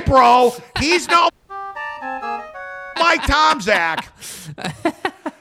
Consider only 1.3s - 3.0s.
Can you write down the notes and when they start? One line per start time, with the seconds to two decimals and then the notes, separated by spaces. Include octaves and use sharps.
1.50 G4
1.76 D5 A5 A#5
2.01 C4 G#5 A5
2.22 A#3 G#4 G#5 E6
2.38 D#5
2.54 C#5 F#5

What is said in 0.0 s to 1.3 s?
bro. He's no